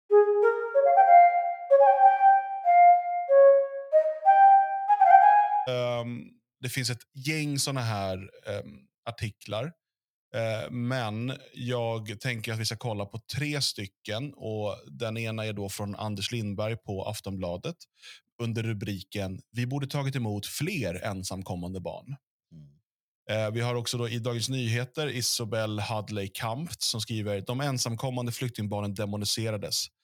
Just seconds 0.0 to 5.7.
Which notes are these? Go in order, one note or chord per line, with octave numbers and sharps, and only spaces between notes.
G#4
A#4
C#5
F5
G5
F5
C#5
G#5
G5
G5
F5
C#5
D#5
G5
G#5
G5
F5
G5
G#5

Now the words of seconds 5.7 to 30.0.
um, det finns ett gäng sådana här um, artiklar. Uh, men jag tänker att vi ska kolla på tre stycken. och Den ena är då från Anders Lindberg på Aftonbladet under rubriken Vi borde tagit emot fler ensamkommande barn. Mm. Uh, vi har också då i Dagens Nyheter Isobel Hadley Kampt som skriver De ensamkommande flyktingbarnen demoniserades